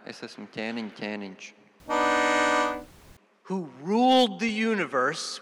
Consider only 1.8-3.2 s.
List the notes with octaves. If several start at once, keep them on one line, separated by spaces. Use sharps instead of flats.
B3 D4 D#4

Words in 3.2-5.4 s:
who ruled the universe